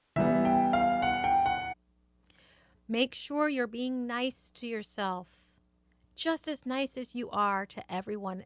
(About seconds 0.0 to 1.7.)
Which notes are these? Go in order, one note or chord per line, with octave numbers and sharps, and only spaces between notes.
E3 G3 B3 E5
G5
F5
F#5
G5
F#5